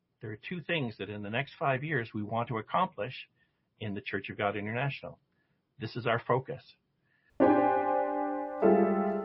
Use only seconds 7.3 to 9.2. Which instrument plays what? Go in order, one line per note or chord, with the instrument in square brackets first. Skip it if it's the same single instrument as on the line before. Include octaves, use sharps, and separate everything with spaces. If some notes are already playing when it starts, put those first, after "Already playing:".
[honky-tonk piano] D4 G4 C5 G5 G#5
G3 G#3 F4 G#4 A4 E5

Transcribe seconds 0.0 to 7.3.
There are two things that in the next five years we want to accomplish in the Church of God International. This is our focus.